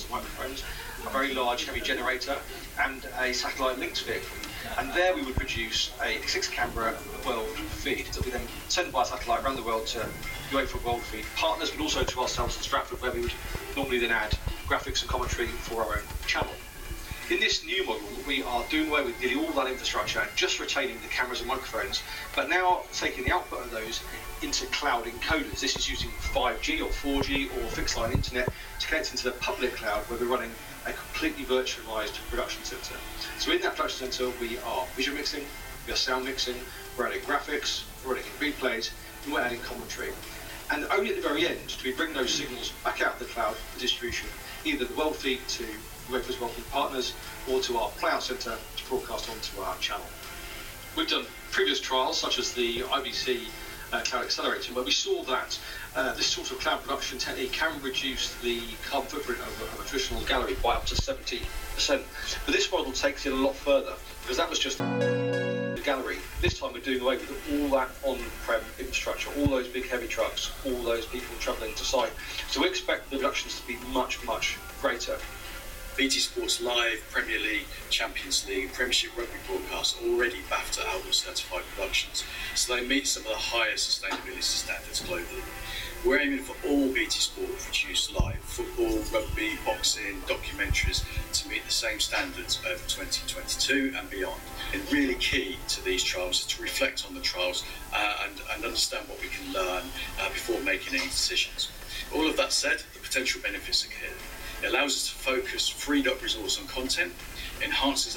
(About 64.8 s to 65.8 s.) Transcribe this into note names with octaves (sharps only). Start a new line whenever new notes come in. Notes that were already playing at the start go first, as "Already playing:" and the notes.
Already playing: B2 F#3 A#3 C#4 B4
C#5
C#5